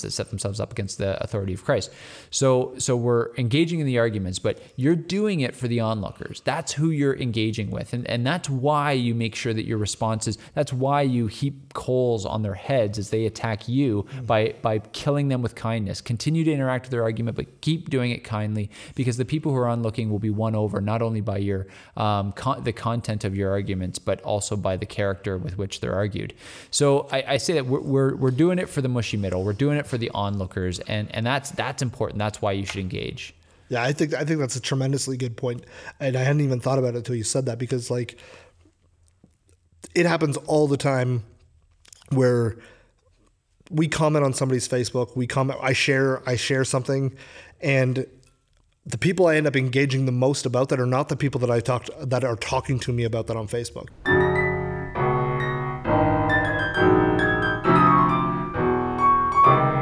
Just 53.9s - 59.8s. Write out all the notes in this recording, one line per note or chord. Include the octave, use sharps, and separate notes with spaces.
F2 C#3 F#3 A6
A#6
B6
C#2 B2 F#3
A#6
A1 G2 D#3
A6
G#6
G6
A#1 G#2 D#3 F#3 G6
G#6
G6
D2 C3 F3 E6
D#6
C#6
C6
D6
E2 B2 F#3
C#6
C#6
C#2 C3 D#3 G3 D6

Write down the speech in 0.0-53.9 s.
that set themselves up against the authority of christ. So so we're engaging in the arguments but you're doing it for the onlookers. That's who you're engaging with. And and that's why why you make sure that your responses, that's why you heap coals on their heads as they attack you mm-hmm. by, by killing them with kindness. Continue to interact with their argument, but keep doing it kindly because the people who are onlooking will be won over not only by your um, con- the content of your arguments, but also by the character with which they're argued. So I, I say that we're, we're, we're doing it for the mushy middle. We're doing it for the onlookers, and, and that's that's important. That's why you should engage. Yeah, I think I think that's a tremendously good point, and I hadn't even thought about it until you said that because like it happens all the time where we comment on somebody's Facebook, we comment, I share, I share something, and the people I end up engaging the most about that are not the people that I talked that are talking to me about that on Facebook.